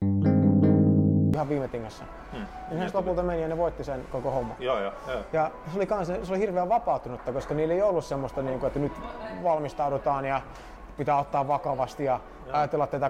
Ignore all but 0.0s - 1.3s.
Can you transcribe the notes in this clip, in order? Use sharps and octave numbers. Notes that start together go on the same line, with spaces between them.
G2
D#3 G#3 C4
G2
D#3 G#3 C4